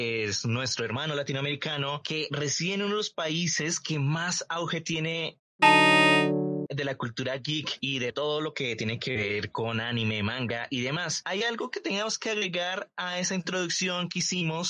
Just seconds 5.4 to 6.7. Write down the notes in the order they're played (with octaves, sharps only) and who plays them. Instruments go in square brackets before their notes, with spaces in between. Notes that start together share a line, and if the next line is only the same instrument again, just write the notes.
[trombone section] D3 F#3 [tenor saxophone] D#4 [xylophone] A5 D#7